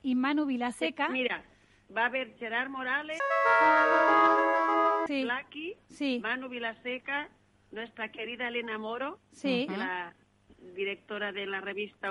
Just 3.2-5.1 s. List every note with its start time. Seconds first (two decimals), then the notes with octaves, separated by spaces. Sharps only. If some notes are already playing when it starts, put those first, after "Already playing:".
Already playing: C#5
3.30 E5
3.45 A#4
3.61 D#4
3.76 C#5
3.92 E4
4.07 G#4
4.23 E4
4.38 C#5
4.54 E4
4.68 G#4
4.84 E4